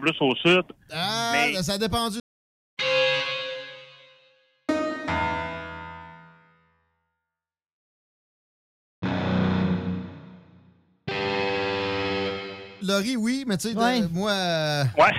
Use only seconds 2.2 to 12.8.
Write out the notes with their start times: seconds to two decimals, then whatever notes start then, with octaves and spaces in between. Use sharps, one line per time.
2.80 G#4 C5 C#5
4.69 D#4
5.08 E2
9.03 B1 F#2
11.09 G4 B4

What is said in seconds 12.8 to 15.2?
Laurie, oui, mais tu sais, moi, euh,